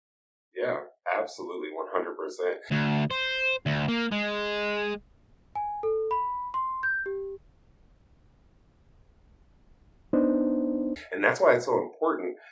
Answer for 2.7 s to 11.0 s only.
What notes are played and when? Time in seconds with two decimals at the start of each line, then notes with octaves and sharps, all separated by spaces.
2.71 D2
3.11 C5
3.66 D2
3.89 A#3
4.12 G#3
5.55 G#5
5.83 A4
6.11 B5
6.54 C6
6.83 G6
7.06 G4
10.13 B3 D4 D#4 C5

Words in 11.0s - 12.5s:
And that's why it's so important